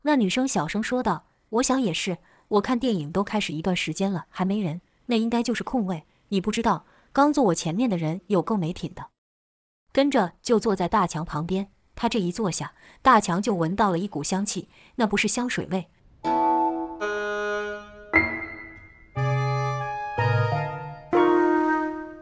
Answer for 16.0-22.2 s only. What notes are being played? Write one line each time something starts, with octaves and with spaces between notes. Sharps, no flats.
B3 C#4 E4 A5
G#3
B6 C7
C3 G#4 D5
G#5
A2 C3 A#4 B4 D#5 A#5
D3 F5 A5
D#4 F4 A#4 C#6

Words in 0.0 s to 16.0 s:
那女生小声说道：“我想也是，我看电影都开始一段时间了，还没人，那应该就是空位。你不知道，刚坐我前面的人有够没品的。”跟着就坐在大强旁边。他这一坐下，大强就闻到了一股香气，那不是香水味。